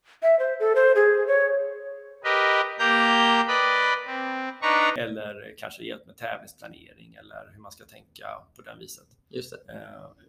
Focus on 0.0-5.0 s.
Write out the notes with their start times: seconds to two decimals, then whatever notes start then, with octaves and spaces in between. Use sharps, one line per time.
0.23 E5
0.39 C5
0.60 A4
0.75 C5
0.95 G#4
1.27 C#5
2.24 G4 A#4 B4 D#5
2.79 A#3 G4 A#5 G6
3.48 B4 D5 D#5 B5
4.06 C4
4.62 D4 D#4 B4 A#5 C#6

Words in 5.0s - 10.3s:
Eller kanske hjälp med tävlingsplanering eller hur man ska tänka på den viset. Just det. Eh,